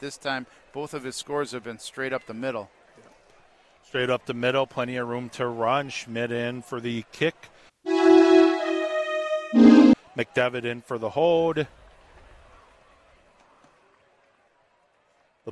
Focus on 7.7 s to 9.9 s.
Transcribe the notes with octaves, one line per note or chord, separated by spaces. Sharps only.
E4 F#4 E5 G#5
D#5
A#3 C4 D4 D#4 G#4 C5